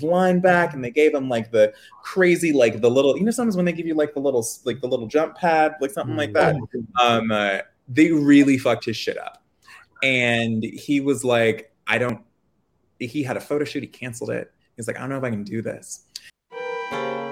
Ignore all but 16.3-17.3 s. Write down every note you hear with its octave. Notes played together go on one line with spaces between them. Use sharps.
A#4 B4 G5 B5
C#3 A#3 C#4 G4 A4 C5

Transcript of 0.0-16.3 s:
line back and they gave him like the crazy like the little you know sometimes when they give you like the little like the little jump pad like something like that mm. um uh, they really fucked his shit up. And he was like, I don't, he had a photo shoot, he canceled it. He's like, I don't know if I can do this.